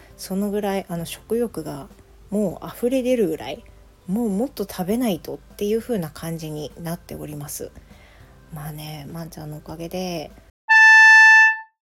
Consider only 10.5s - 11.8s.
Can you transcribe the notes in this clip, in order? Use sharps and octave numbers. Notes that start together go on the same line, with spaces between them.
A5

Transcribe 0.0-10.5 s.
そのぐらいあの食欲がもう溢れ出るぐらい、もうもっと食べないとっていう風な感じになっております。まあね、まんちゃんのおかげで